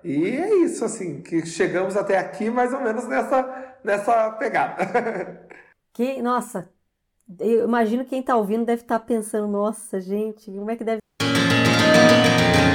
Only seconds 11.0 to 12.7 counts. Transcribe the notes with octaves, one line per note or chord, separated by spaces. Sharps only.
A#2 C#4
F3 G#3
A#2
F3 G#3
F4
A#2 D#4
F3 A#3 B3
A#2 B3
F3 A#3
F2
C#3 F3 G#3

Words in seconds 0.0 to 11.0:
E é isso, assim, que chegamos até aqui mais ou menos nessa, nessa pegada. Que, nossa, eu imagino quem está ouvindo deve estar tá pensando, nossa, gente, como é que deve